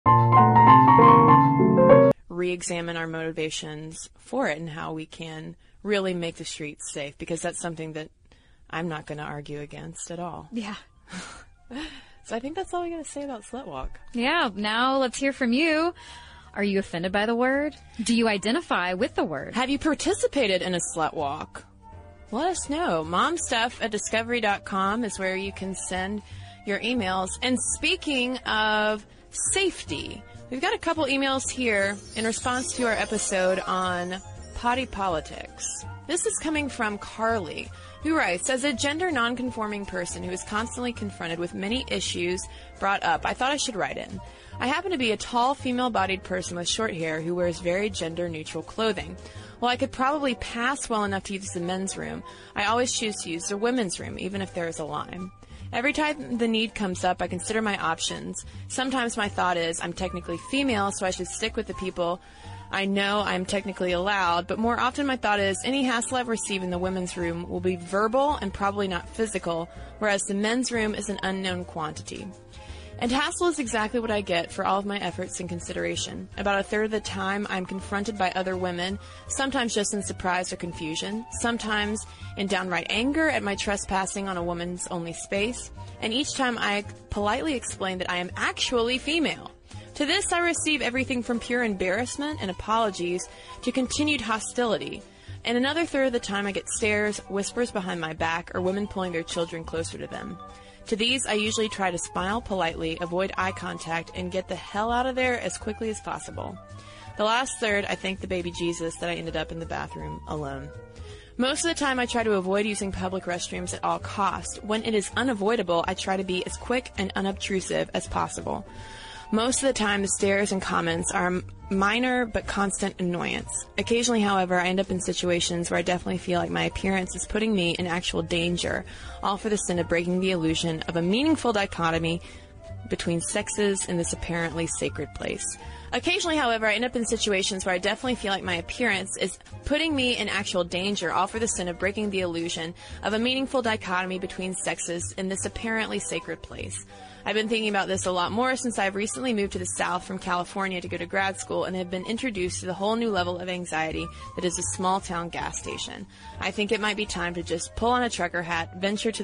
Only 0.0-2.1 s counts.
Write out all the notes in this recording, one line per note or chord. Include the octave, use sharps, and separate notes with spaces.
A#2 A5 C6
C6
A3 F#5 A#5
A#5
C3 A5 C6
A#5 C#6
D#3 A#3 C6
A#5 C#6
C#3 A5 C6
F#3 A3
C5
C3 A#4 C#5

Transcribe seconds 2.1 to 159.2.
re-examine our motivations for it and how we can really make the streets safe because that's something that I'm not going to argue against at all. Yeah. So I think that's all I got to say about Slut Walk. Yeah. Now let's hear from you. Are you offended by the word? Do you identify with the word? Have you participated in a slut walk? Let us know. Momstuff at discovery.com is where you can send your emails. And speaking of safety, we've got a couple emails here in response to our episode on potty politics. This is coming from Carly, who writes, as a gender nonconforming person who is constantly confronted with many issues brought up, I thought I should write in. I happen to be a tall, female bodied person with short hair who wears very gender neutral clothing. While I could probably pass well enough to use the men's room, I always choose to use the women's room, even if there is a line. Every time the need comes up, I consider my options. Sometimes my thought is, I'm technically female, so I should stick with the people I know I'm technically allowed, but more often my thought is any hassle I receive in the women's room will be verbal and probably not physical, whereas the men's room is an unknown quantity. And hassle is exactly what I get for all of my efforts and consideration. About a third of the time, I'm confronted by other women, sometimes just in surprise or confusion, sometimes in downright anger at my trespassing on a woman's only space, and each time I politely explain that I am actually female. To this, I receive everything from pure embarrassment and apologies to continued hostility. And another third of the time, I get stares, whispers behind my back, or women pulling their children closer to them. To these, I usually try to smile politely, avoid eye contact, and get the hell out of there as quickly as possible. The last third, I thank the baby Jesus that I ended up in the bathroom alone. Most of the time, I try to avoid using public restrooms at all costs. When it is unavoidable, I try to be as quick and unobtrusive as possible. Most of the time, the stares and comments are minor but constant annoyance. Occasionally, however, I end up in situations where I definitely feel like my appearance is putting me in actual danger, all for the sin of breaking the illusion of a meaningful dichotomy between sexes in this apparently sacred place. Occasionally, however, I end up in situations where I definitely feel like my appearance is putting me in actual danger, all for the sin of breaking the illusion of a meaningful dichotomy between sexes in this apparently sacred place. I've been thinking about this a lot more since I've recently moved to the South from California to go to grad school and have been introduced to the whole new level of anxiety that is a small town gas station. I think it might be time to just pull on a trucker hat, venture to